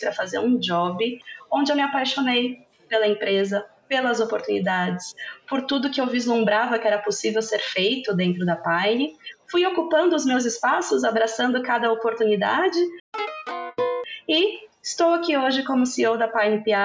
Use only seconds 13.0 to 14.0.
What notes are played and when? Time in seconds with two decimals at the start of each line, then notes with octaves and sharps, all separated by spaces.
13.14 G#4 A4
13.27 D#5
13.47 B3 D#4 F4
13.78 F4 B4